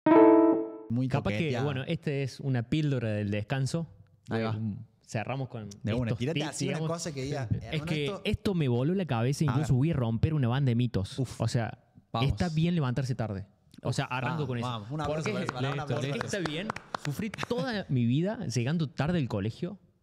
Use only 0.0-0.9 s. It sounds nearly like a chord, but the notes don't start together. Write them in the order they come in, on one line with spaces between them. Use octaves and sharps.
D#4 E4 A4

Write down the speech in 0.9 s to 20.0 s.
muy Capaz que, bueno, este es una píldora del descanso. Ahí va. Eh, Cerramos con. De una, estos tirate tips, así una cosa que diga, Es hermano, que esto- esto... me voló la cabeza, incluso ver. voy a romper una banda de mitos. Uf. O sea, Vamos. está bien levantarse tarde. O sea, arranco vamos, con eso. vamos. Un abrazo Porque aplauso para está eso. bien. Sufrí toda mi vida llegando tarde al colegio.